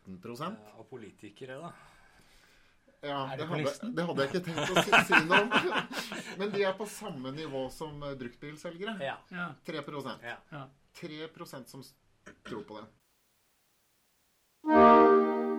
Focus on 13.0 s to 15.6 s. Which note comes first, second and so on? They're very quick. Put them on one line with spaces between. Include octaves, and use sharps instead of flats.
D#4 A#3 G4